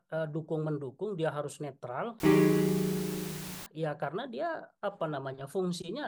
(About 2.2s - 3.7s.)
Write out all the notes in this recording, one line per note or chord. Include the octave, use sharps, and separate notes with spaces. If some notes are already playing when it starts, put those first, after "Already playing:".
D#3 F#3 G#3 G4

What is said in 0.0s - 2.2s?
eh, dukung-mendukung, dia harus netral.